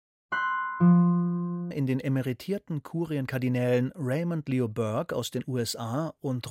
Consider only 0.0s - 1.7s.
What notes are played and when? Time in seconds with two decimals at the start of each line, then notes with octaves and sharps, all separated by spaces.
0.32 B5 C6 E6 F#6 G6
0.80 F3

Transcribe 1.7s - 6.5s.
in den emeritierten Kurienkardinälen Raymond Leo Burke aus den USA und